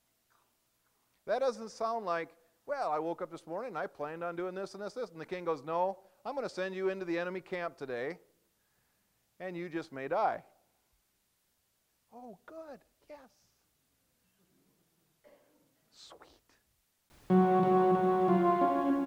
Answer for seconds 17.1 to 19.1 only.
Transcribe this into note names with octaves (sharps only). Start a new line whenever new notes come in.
F#3
F#3
F#3
F4
C#4